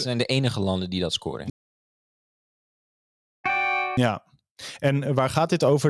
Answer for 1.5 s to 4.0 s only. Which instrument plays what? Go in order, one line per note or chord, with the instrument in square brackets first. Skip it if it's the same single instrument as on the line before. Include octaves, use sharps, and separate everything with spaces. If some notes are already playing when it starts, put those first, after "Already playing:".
[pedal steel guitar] F#4 D5 [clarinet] G5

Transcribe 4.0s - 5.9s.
Ja. En waar gaat dit over?